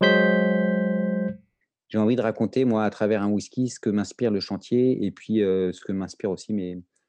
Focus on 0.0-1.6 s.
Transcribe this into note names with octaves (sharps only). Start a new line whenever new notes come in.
F#3 G#3 C5 G6 B6